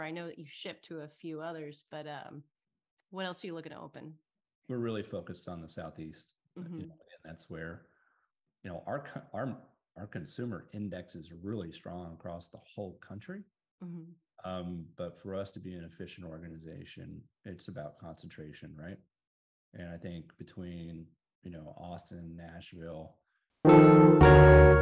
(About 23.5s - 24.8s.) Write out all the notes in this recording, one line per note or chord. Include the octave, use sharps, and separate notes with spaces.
D#3 F3 A4
D2 F#4 A#4 C#5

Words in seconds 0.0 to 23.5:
I know that you shipped to a few others, but um, what else are you looking to open? We're really focused on the southeast, you Mhm. know, and that's where, you know, our our our consumer index is really strong across the whole country. Mhm. Um, but for us to be an efficient organization, it's about concentration, right? And I think between you know Austin, Nashville,